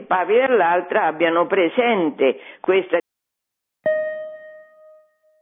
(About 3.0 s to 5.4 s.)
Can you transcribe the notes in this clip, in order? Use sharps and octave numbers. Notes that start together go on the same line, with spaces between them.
D#5